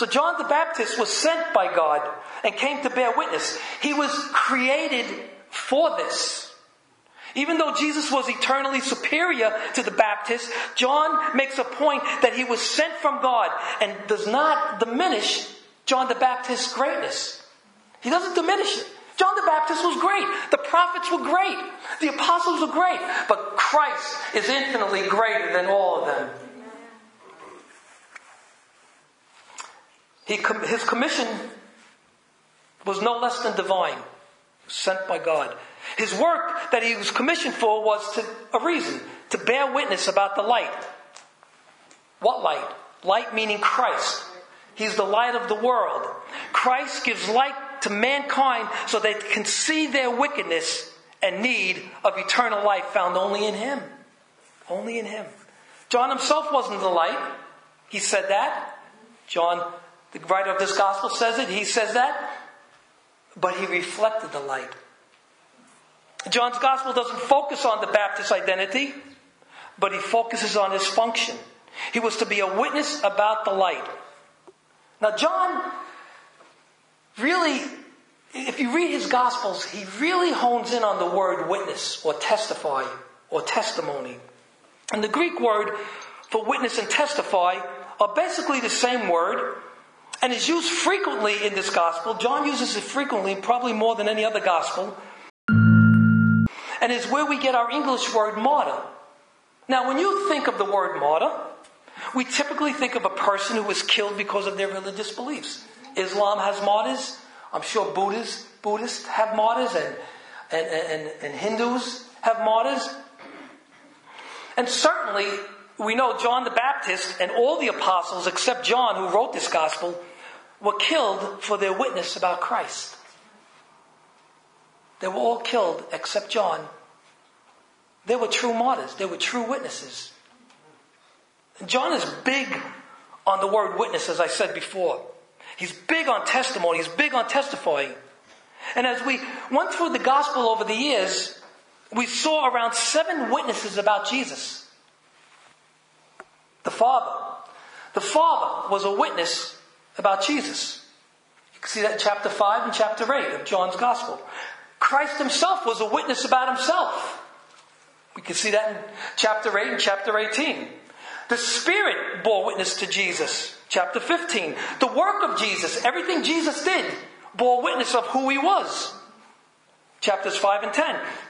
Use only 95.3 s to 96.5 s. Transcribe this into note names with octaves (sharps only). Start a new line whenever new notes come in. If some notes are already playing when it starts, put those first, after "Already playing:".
A2 E3 A3 F6
F6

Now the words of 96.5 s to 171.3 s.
and is where we get our English word martyr. Now, when you think of the word martyr, we typically think of a person who was killed because of their religious beliefs. Islam has martyrs. I'm sure Buddhists, Buddhists have martyrs and, and, and, and Hindus have martyrs. And certainly, we know John the Baptist and all the apostles except John who wrote this gospel were killed for their witness about Christ. They were all killed except John. They were true martyrs. They were true witnesses. John is big on the word witness, as I said before. He's big on testimony. He's big on testifying. And as we went through the gospel over the years, we saw around seven witnesses about Jesus. The Father. The Father was a witness about Jesus. You can see that in chapter 5 and chapter 8 of John's gospel. Christ himself was a witness about himself. We can see that in chapter 8 and chapter 18. The Spirit bore witness to Jesus. Chapter 15. The work of Jesus, everything Jesus did, bore witness of who he was. Chapters 5 and 10.